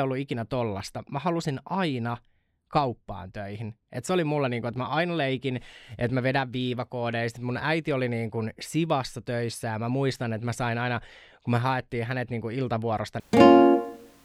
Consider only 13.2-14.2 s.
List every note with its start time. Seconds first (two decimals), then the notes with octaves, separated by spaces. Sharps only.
13.33 A#3
13.37 C#4
13.40 F4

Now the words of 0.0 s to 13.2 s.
ollut ikinä tollasta. Mä halusin aina– kauppaan töihin. Et se oli mulla niin kuin, että mä aina leikin, että mä vedän viivakoodeista. Mun äiti oli niin kuin Sivassa töissä ja mä muistan, että mä sain aina, kun me haettiin hänet niin kuin iltavuorosta,